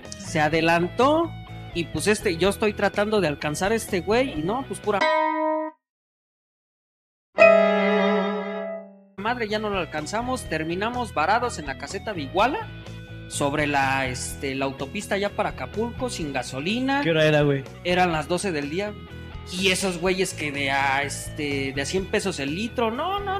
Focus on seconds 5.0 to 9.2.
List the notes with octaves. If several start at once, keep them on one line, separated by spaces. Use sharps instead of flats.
D#4 B5
G3 G#4 D#5 E5 D#7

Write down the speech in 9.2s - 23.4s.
madre, ya no lo alcanzamos, terminamos varados en la caseta de Iguala, sobre la, este, la autopista ya para Acapulco, sin gasolina, ¿Qué hora era, güey? eran las 12 del día. Y esos güeyes que de a, este, de a 100 pesos el litro, no, no,